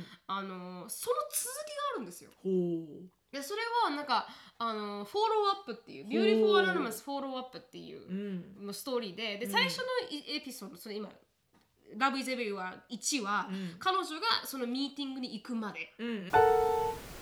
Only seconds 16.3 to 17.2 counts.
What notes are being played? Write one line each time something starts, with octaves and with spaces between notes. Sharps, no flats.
A4 A#4 F#5 A5 F#6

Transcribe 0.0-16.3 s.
あのその続きがあるんですよ。でそれはなんか あのフォローアップっていう「Beautiful Anonymous フォローアップ」っていうう。ストーリーでで最初のいエピソードそれ今「Love is Everywhere」1は、彼女がそのミーティングに行くまでうんう